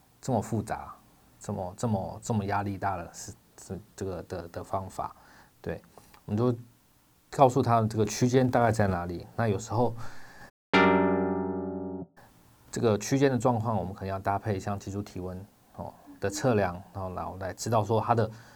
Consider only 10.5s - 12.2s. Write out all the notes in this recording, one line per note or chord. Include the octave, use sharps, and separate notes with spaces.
F#2 G3 D4 A#4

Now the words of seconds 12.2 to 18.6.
这个区间的状况，我们可能要搭配像提出体温哦的测量，然后来来知道说它的